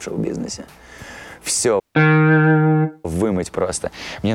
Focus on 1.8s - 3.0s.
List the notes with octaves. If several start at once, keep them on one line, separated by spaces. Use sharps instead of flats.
D#3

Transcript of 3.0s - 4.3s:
вымыть просто. Мне